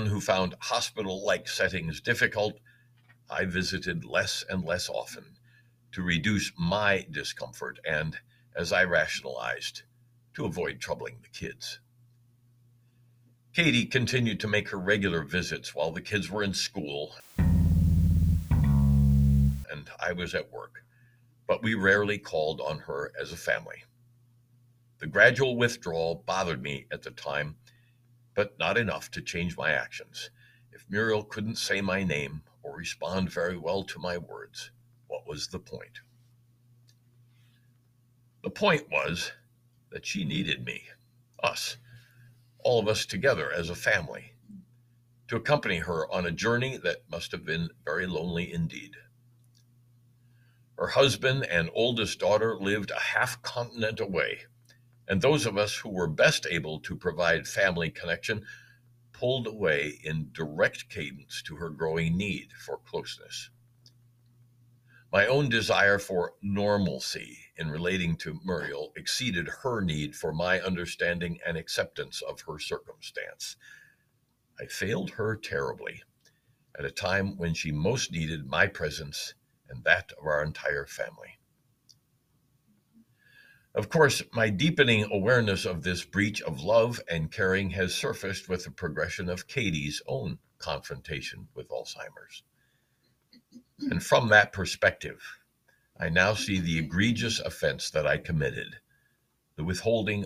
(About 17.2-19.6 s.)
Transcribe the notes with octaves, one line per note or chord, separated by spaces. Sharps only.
G1 E2 F#3
G#1 D#2
C#2